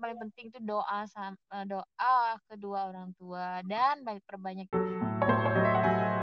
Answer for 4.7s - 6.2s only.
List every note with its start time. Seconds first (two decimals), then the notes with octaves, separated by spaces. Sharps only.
4.73 F#3 A4
5.01 A2
5.22 C#5
5.28 A2 C5
5.46 C#5
5.55 F#3 D#5
5.64 E5
5.75 F#5
5.84 F#3 G#5